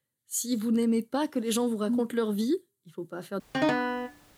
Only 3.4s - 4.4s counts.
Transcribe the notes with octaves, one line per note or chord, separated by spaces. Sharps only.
C4
D#4
B3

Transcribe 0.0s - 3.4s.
Si vous n'aimez pas que les gens vous racontent leur vie, il faut pas faire